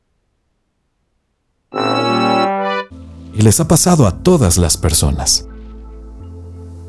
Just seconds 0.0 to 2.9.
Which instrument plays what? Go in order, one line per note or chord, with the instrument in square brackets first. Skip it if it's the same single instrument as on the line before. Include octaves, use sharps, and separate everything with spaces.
[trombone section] G#1 [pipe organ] A#2 C#4 E6
[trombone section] G3
[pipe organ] B4 D5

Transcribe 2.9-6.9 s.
y les ha pasado a todas las personas.